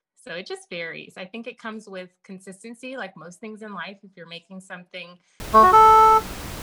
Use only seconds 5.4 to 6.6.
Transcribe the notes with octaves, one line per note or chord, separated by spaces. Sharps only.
A3
F#4
A4